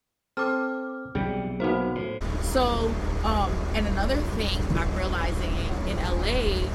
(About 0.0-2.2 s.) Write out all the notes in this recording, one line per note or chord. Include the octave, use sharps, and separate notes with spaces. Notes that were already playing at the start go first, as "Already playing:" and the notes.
C4 A4 D6 F6
B1 C3 G3 G#4
A#3 B3 D#4 F#4 C5
A2